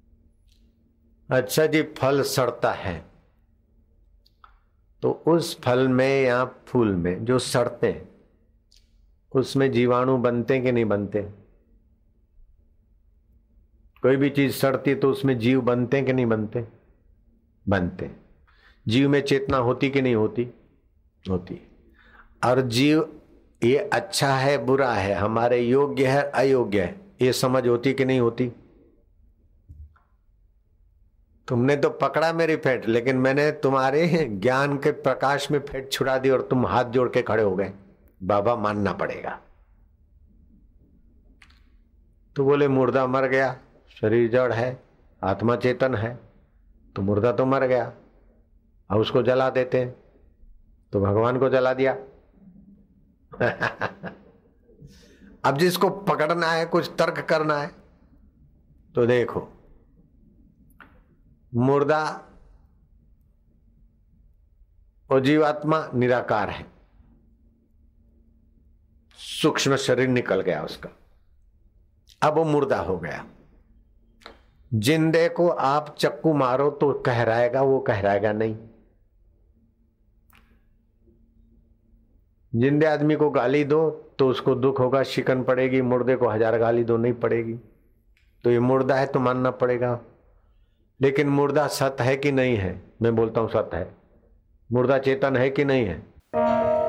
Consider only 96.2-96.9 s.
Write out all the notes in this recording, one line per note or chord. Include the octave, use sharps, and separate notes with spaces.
A#3 D#5
E5
D#5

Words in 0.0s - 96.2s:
अच्छा जी, फल सड़ता है। तो उस फल में या फूल में जो सड़ते हैं, उसमें जीवाणु बनते कि नहीं बनते कोई भी चीज़ सड़ती तो उसमें जीव बनते कि नहीं बनते? बनते जीव में चेतना होती कि नहीं होती? होती और जीव ये अच्छा है, बुरा है, हमारे योग्य है, अयोग्य है, ये समझ होती कि नहीं होती? तुमने तो पकड़ा मेरी फेट, लेकिन मैंने तुम्हारे ज्ञान के प्रकाश में फेट छुड़ा दी और तुम हाथ जोड़ के खड़े हो गए। बाबा मानना पड़ेगा। तो बोले, मुर्दा मर गया, शरीर जड़ है, आत्मा चेतन है तो मुर्दा तो मर गया, अब उसको जला देते तो भगवान को जला दिया। अब जिसको पकड़ना है, कुछ तर्क करना है तो देखो, मुर्दा और जीवात्मा निराकार है। सूक्ष्म शरीर निकल गया उसका। अब वो मुर्दा हो गया। जिंदे को आप चक्कू मारो तो कहराएगा, वो कहराएगा नहीं। जिंदे आदमी को गाली दो तो उसको दुख होगा, शिकन पड़ेगी, मुर्दे को हज़ार गाली दो, नहीं पड़ेगी। तो ये मुर्दा है तो मानना पड़ेगा। लेकिन मुर्दा सत है कि नहीं है? मैं बोलता हूँ सत है। मुर्दा चेतन है कि नहीं है?